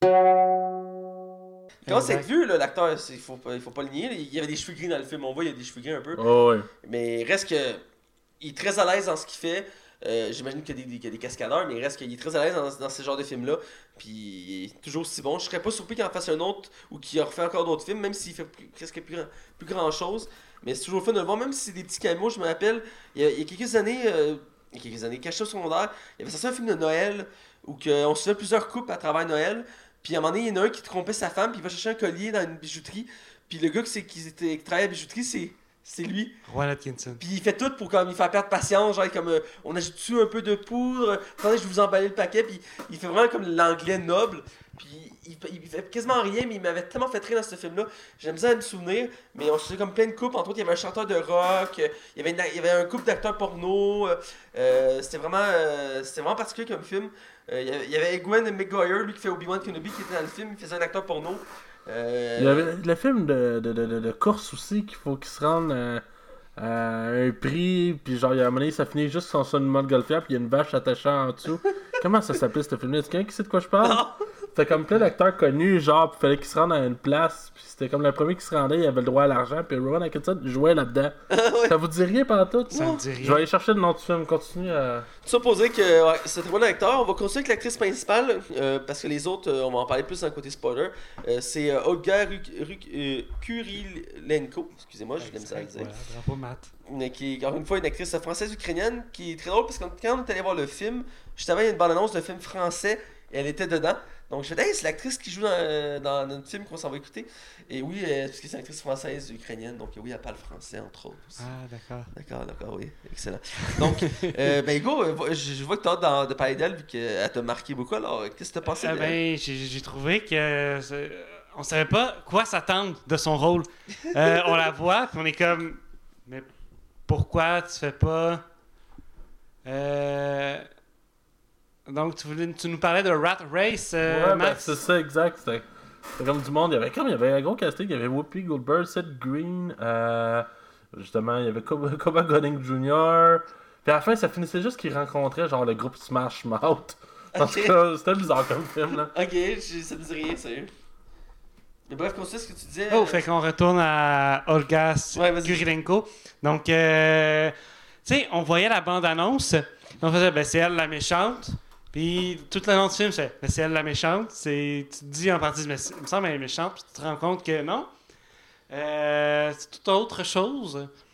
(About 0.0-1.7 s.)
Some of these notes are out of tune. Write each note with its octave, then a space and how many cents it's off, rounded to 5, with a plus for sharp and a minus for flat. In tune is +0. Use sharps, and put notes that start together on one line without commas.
F#3 +0 F#4 +20